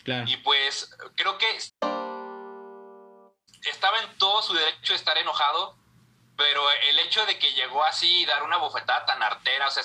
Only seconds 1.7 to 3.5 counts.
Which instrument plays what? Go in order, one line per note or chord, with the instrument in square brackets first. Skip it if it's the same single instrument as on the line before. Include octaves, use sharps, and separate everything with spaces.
[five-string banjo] G3 A#3 D4 G4 C5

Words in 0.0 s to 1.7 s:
Y pues creo que